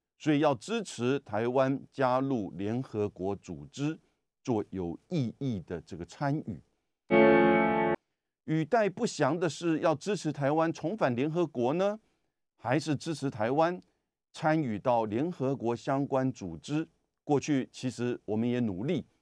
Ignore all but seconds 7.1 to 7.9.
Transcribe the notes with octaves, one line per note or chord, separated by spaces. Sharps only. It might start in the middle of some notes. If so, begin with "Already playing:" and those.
Already playing: F3 A3 C#4